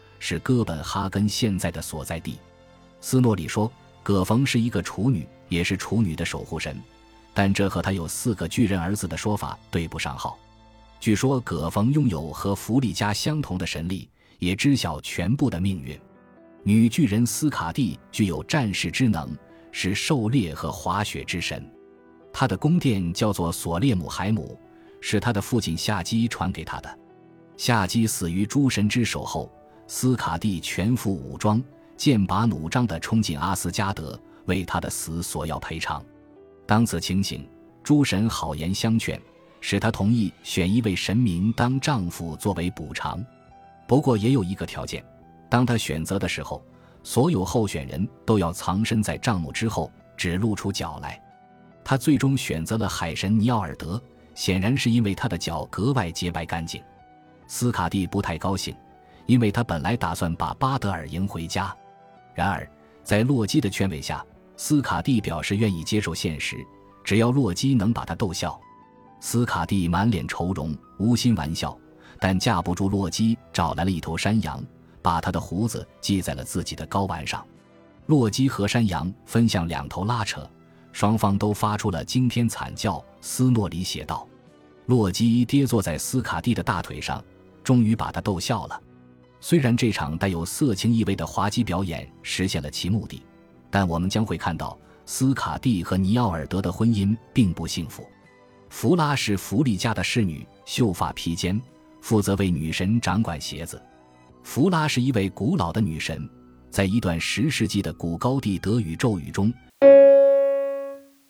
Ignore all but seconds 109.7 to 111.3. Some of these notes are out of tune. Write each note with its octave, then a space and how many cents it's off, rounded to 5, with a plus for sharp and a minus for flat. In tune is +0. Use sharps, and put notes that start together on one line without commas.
C#4 -5